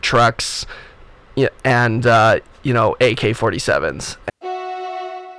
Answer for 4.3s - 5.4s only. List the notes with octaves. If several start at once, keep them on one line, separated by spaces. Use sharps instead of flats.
F#4 E5